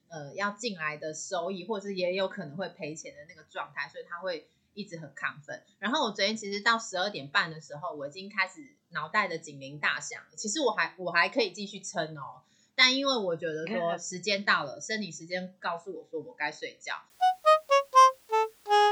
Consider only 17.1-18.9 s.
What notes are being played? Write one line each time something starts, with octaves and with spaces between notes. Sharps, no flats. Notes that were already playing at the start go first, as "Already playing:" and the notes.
F#5
D#5
C#5
C5
A4
G#4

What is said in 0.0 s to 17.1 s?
呃，要进来的收益，或者是也有可能会赔钱的那个状态，所以他会一直很亢奋。然后我昨天其实到十二点半的时候，我已经开始脑袋的警铃大响。其实我还我还可以继续撑哦，但因为我觉得说时间到了，生理时间告诉我说我该睡觉，